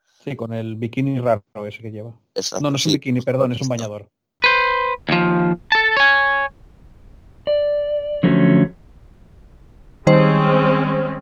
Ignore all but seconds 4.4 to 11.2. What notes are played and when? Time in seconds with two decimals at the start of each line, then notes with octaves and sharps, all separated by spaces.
4.44 B4 C5
5.09 D#2 F3
5.72 A4 A5
5.97 C#5 G#5
7.47 D5
8.23 D3 F3 F#3 A3 C4 C#4
10.07 D#3 G3 G#3 C4 C#4 C5